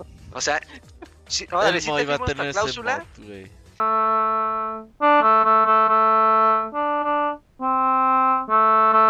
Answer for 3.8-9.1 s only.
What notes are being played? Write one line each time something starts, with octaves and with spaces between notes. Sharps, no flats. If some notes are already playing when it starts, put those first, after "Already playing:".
Already playing: A3
D4
A3
A3
A3
A3
D4
D4
C4
A3
A3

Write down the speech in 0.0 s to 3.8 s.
o sea, si, órale, si te firmo esta cláusula, mod,